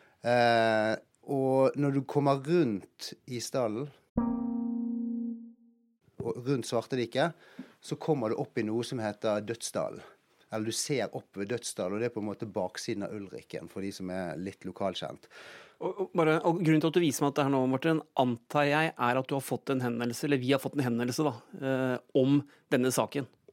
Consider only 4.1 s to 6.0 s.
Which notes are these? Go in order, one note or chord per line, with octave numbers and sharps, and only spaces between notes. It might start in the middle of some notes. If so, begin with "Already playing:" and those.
A#3 C4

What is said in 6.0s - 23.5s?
og rundt Svartediket, så kommer du opp i noe som heter Dødsdalen. Eller du ser opp ved Dødsdalen, og det er på en måte baksiden av Ulriken, for de som er litt lokalkjent. Og, bare, og Grunnen til at du viser meg at det her nå, Martin, antar jeg er at du har fått en henvendelse, eller vi har fått en henvendelse, da, eh, om denne saken?